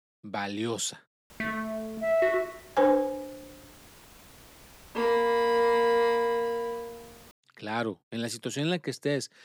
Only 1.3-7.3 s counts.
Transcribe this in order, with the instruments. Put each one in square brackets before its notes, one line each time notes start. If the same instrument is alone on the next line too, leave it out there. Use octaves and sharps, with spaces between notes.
[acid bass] A3
[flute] E5
[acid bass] F#4
[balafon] D4 B4 C5 G#5
[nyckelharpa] A#3 B5